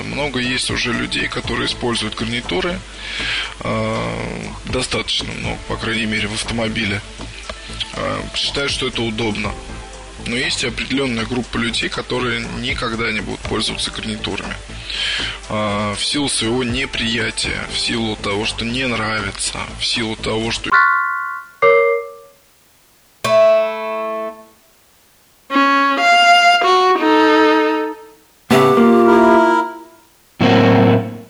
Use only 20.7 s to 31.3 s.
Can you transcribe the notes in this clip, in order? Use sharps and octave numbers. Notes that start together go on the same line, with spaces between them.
C6 C#6 F6 F#6 A6 B6
A#4 C#5 D6 C7
A3 E4
C#4
F5
F#4
D#4 A4
A2 C#3 B3 G4 E5 F#5
A#3 F4
E4 A#4
A2 F#3 A#3 C4 E4 F#4